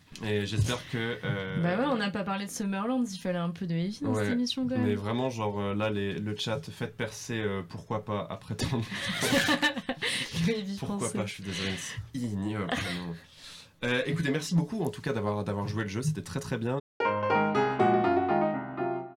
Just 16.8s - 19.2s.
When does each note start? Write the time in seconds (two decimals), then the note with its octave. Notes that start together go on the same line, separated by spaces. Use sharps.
17.00 A#4
17.05 G#2 C5
17.23 C5
17.30 D#3 G#3 A#4
17.55 C2 G#4
17.79 A#2 F3 G#3 F#4
17.94 F#4
18.04 F#2 F4
18.16 F#4
18.28 D#3 G#3 F4
18.41 D#4
18.53 C2
18.77 C3 F#3 F4